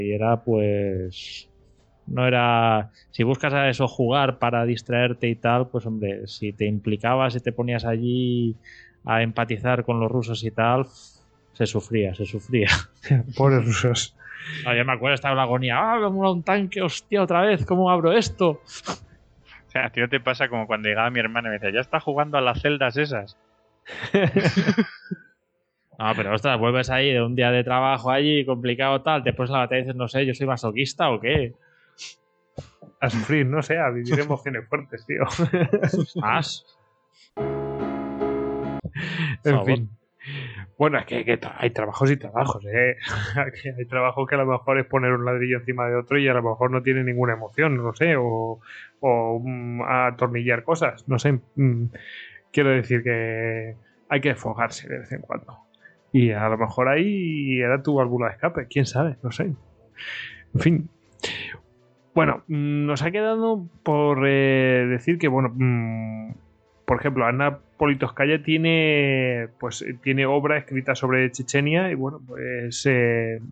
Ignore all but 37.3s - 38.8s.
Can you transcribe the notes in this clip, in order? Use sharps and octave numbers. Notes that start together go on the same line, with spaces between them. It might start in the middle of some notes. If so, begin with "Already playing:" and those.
C#2 C#3 G#3 E4 G#4
C#2 C#3 G#3 E4 G#4
C#2 C#3 G#3 E4 G#4
C#3 G#3 E4